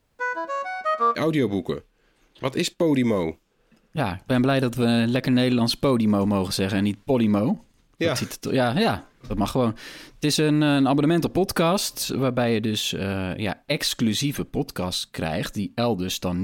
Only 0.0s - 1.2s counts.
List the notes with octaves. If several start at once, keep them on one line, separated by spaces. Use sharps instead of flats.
B4
E4
C#5
F#5
D#5
A#3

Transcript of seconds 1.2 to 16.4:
audioboeken. Wat is Podimo? Ja, ik ben blij dat we lekker Nederlands Podimo mogen zeggen en niet Podimo. Ja. Dat ziet ja, ja, dat mag gewoon. Het is een, een abonnement op podcast, waarbij je dus eh, ja, exclusieve podcasts krijgt, die elders dan